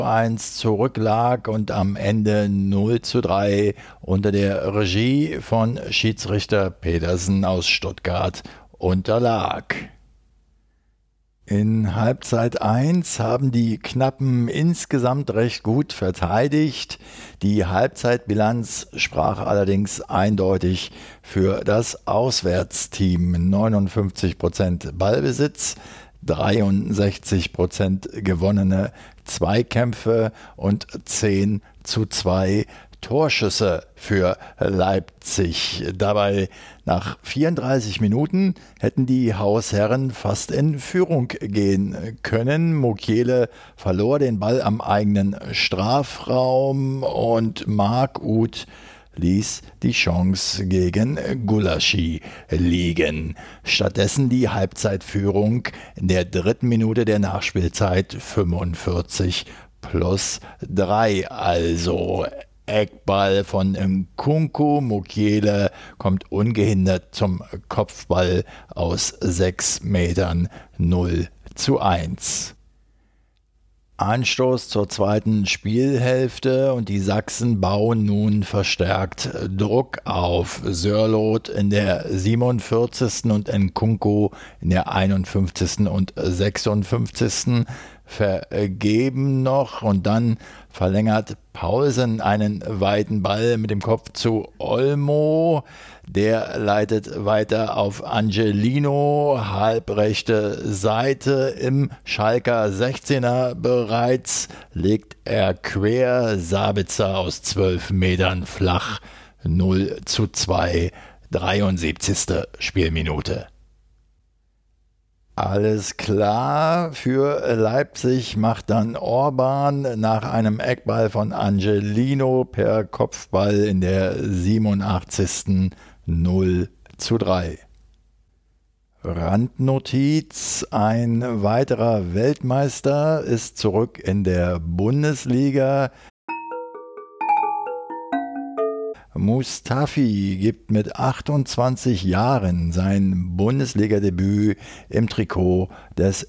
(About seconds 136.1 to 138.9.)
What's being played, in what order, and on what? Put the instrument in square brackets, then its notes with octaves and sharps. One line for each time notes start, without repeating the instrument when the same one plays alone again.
[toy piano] E4 A#5
B4
G#4
G#4
E4 A5
G#5
A5
G#4
B4
E4
C#4 F5
C#4
A4 E5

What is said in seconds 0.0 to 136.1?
1 zurücklag und am Ende 0 zu 3 unter der Regie von Schiedsrichter Petersen aus Stuttgart unterlag. In Halbzeit 1 haben die Knappen insgesamt recht gut verteidigt. Die Halbzeitbilanz sprach allerdings eindeutig für das Auswärtsteam. 59 Prozent Ballbesitz, 63 Prozent gewonnene Zweikämpfe und 10 zu 2 Torschüsse für Leipzig. Dabei nach 34 Minuten hätten die Hausherren fast in Führung gehen können. Mukiele verlor den Ball am eigenen Strafraum und Mark Uth ließ die Chance gegen Gulaschi liegen. Stattdessen die Halbzeitführung in der dritten Minute der Nachspielzeit 45 plus 3. Also Eckball von Nkunku. Mukiele kommt ungehindert zum Kopfball aus 6 Metern 0 zu 1. Anstoß zur zweiten Spielhälfte und die Sachsen bauen nun verstärkt Druck auf. Sörlot in der 47. und Nkunku in der 51. und 56 vergeben noch und dann verlängert Paulsen einen weiten Ball mit dem Kopf zu Olmo. Der leitet weiter auf Angelino, halbrechte Seite im Schalker 16er bereits, legt er quer, Sabitzer aus 12 Metern flach, 0 zu 2, 73. Spielminute. Alles klar, für Leipzig macht dann Orban nach einem Eckball von Angelino per Kopfball in der 87. 0 zu 3. Randnotiz, ein weiterer Weltmeister ist zurück in der Bundesliga.